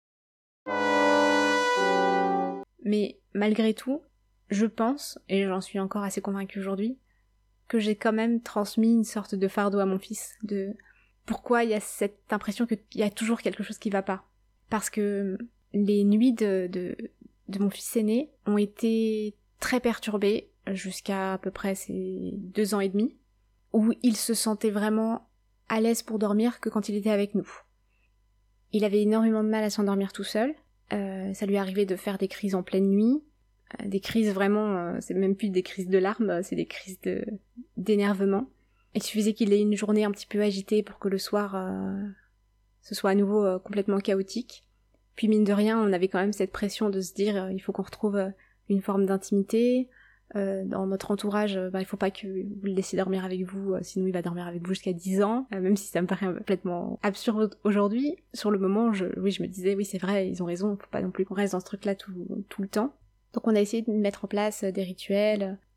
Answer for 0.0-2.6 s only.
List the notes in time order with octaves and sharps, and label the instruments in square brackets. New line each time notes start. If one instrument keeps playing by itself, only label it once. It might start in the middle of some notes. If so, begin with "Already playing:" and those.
[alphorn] G#2 [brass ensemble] D4 [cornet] B4
[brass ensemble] A2 F#3 C#4 [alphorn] G4